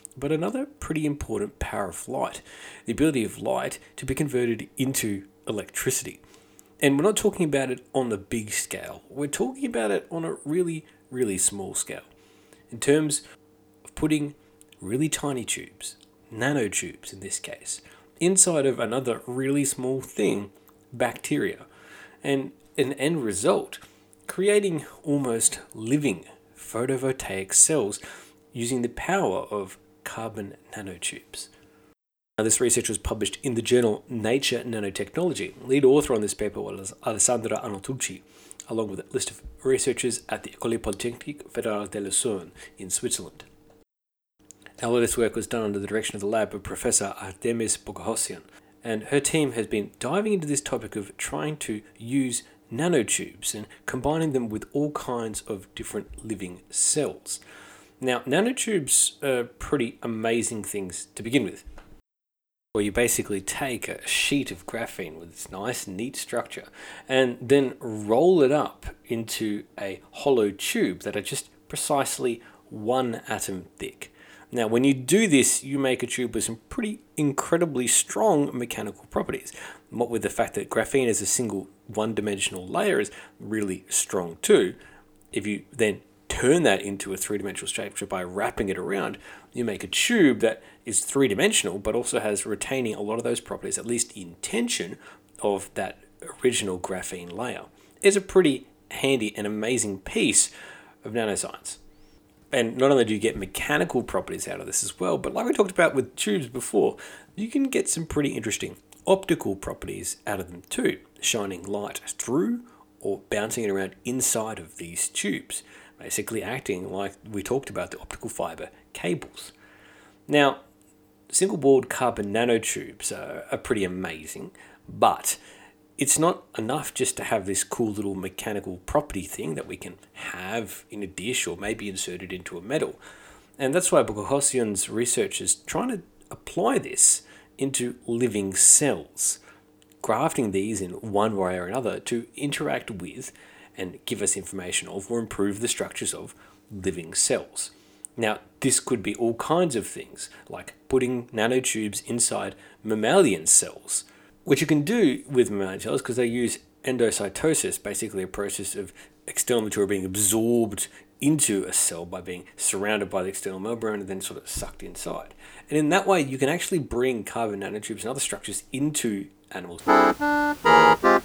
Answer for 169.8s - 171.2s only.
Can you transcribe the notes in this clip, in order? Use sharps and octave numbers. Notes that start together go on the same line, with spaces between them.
G3 C4 D4 E4 G#4 A4
D4
D#2 E3 G#4 A#4 A#5 B5
G#3 C4 F4 G4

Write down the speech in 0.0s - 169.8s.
but another pretty important power of light the ability of light to be converted into electricity. And we're not talking about it on the big scale, we're talking about it on a really, really small scale. In terms of putting really tiny tubes, nanotubes in this case, inside of another really small thing bacteria, and an end result, creating almost living photovoltaic cells using the power of carbon nanotubes. Now, this research was published in the journal Nature Nanotechnology. Lead author on this paper was Alessandra Antonucci, along with a list of researchers at the École Polytechnique Fédérale de Lausanne in Switzerland. All of this work was done under the direction of the lab of Professor Ardemis Boghossian, and her team has been diving into this topic of trying to use nanotubes and combining them with all kinds of different living cells. Now, nanotubes are pretty amazing things to begin with. Where you basically take a sheet of graphene with its nice, neat structure and then roll it up into a hollow tube that are just precisely one atom thick. Now, when you do this, you make a tube with some pretty incredibly strong mechanical properties. What with the fact that graphene as a single one dimensional layer is really strong too. If you then turn that into a three dimensional structure by wrapping it around, you make a tube that is three dimensional but also has retaining a lot of those properties, at least in tension, of that original graphene layer. It's a pretty handy and amazing piece of nanoscience and not only do you get mechanical properties out of this as well, but like we talked about with tubes before, you can get some pretty interesting optical properties out of them too, shining light through or bouncing it around inside of these tubes, basically acting like we talked about the optical fiber cables. Now, single walled carbon nanotubes are, are pretty amazing, but it's not enough just to have this cool little mechanical property thing that we can have in a dish or maybe inserted into a metal. And that's why Boghossian's research is trying to apply this into living cells, grafting these in one way or another to interact with and give us information of or improve the structures of living cells. Now, this could be all kinds of things, like putting nanotubes inside mammalian cells which you can do with mammalian cells because they use endocytosis, basically a process of external material being absorbed into a cell by being surrounded by the external membrane and then sort of sucked inside. And in that way, you can actually bring carbon nanotubes and other structures into animal